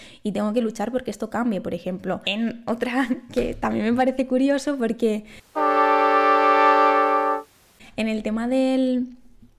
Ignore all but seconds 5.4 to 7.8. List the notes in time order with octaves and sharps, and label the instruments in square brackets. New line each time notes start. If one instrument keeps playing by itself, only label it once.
[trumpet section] D4 G4 A4 C#5 D6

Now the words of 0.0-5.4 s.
y tengo que luchar porque esto cambie, por ejemplo. En otra que también me parece curioso, porque